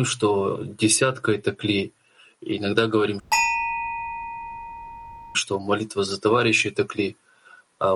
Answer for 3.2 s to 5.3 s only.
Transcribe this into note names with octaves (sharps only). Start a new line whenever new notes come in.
A5 A#5 B6 D#7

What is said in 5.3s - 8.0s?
что молитва за товарищей— это клей. А